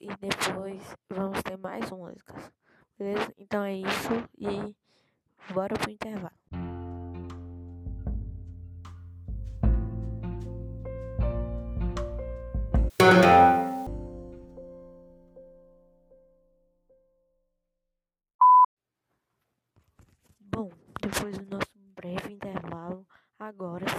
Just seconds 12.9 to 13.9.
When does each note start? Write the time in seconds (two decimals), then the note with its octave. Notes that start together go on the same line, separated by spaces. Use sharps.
13.00 F#3
13.11 F3
13.23 F2